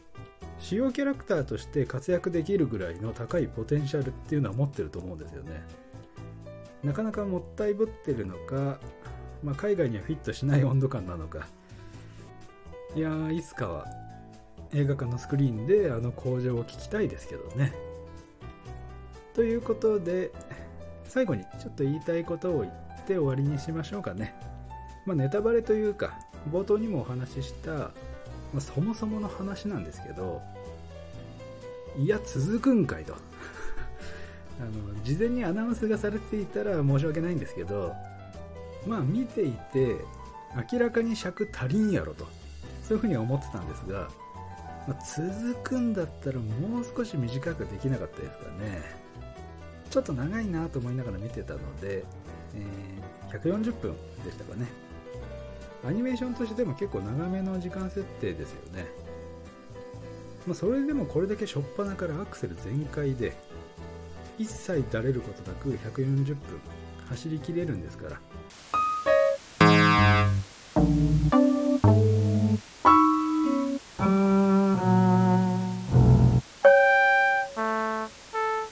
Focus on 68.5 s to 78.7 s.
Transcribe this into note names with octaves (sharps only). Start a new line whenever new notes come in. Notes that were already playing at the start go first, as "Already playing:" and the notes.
D#6
C#5 D#5
G#2 E3
G1 G2
A#1 D3 D#3
C4 D4 D5
G#2 A3
D#4 B5 C#6 E6
B3 C#4 C#5
G3
A#2 F#3
F1 B1
C#5 G5
A3
A4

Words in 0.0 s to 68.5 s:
主要キャラクターとして活躍できるぐらいの高いポテンシャルっていうのは持ってると思うんですよね。なかなかもったいぶってるのか、まあ、海外にはフィットしない温度感なのかいやいつかは映画館のスクリーンであの工場を聞きたいですけどねということで最後にちょっと言いたいことを言って終わりにしましょうかねまあネタバレというか冒頭にもお話しした、まあ、そもそもの話なんですけどいや、続くんかいと。あの、事前にアナウンスがされていたら申し訳ないんですけど、まあ見ていて、明らかに尺足りんやろと。そういうふうには思ってたんですが、まあ、続くんだったらもう少し短くできなかったですかね。ちょっと長いなと思いながら見てたので、えー、140分でしたかね。アニメーションとしても結構長めの時間設定ですよね。まあ、それでもこれだけ初っ端からアクセル全開で 一切だれることなく140分 走りきれるんですから